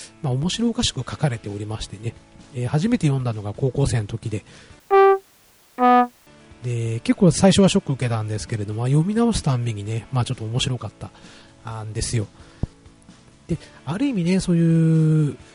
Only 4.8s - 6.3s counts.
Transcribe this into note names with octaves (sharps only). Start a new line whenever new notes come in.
G4
B3